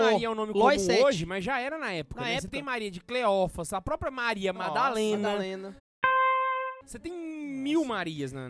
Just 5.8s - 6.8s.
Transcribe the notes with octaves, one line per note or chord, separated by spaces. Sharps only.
C5